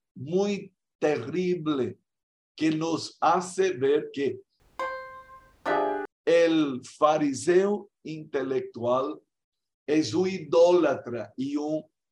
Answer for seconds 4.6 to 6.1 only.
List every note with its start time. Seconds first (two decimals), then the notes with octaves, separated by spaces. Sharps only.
4.79 C5
5.66 F3 A#3 D4 G4 G#4 E5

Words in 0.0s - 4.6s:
muy terrible que nos hace ver que